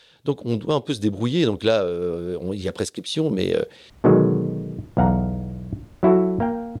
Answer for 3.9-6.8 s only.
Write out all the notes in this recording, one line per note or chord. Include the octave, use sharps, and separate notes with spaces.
B2 D3 D#3 F#3 G#3
B1 E2 F5 F#5 A#5
F#3 E4 F#4 A4
A#3 F5 G5